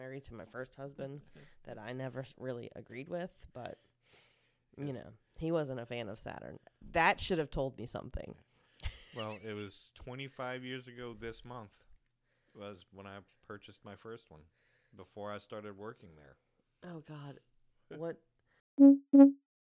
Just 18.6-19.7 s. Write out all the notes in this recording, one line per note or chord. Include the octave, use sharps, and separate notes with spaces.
C#4
C#4